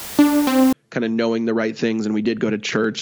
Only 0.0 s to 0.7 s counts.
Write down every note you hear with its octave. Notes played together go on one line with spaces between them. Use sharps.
D4
C4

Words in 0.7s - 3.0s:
kind of knowing the right things and we did go to church.